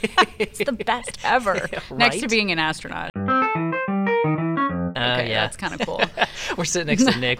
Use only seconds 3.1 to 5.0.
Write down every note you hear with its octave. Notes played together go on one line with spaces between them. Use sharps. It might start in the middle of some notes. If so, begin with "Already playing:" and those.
G2
C4
A4
E3
C5
G3
A#4
D#3
E3
C#4
F2